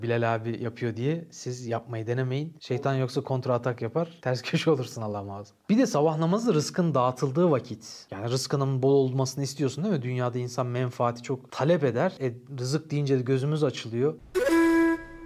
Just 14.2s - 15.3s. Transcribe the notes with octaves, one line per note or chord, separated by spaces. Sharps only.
F#4
B4
C#5
E4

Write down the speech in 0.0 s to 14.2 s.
Bilal abi yapıyor diye siz yapmayı denemeyin. Şeytan yoksa kontra atak yapar. Ters köşe olursun Allah muhafaza. Bir de sabah namazı rızkın dağıtıldığı vakit. Yani rızkının bol olmasını istiyorsun değil mi? Dünyada insan menfaati çok talep eder. E, rızık deyince de gözümüz açılıyor.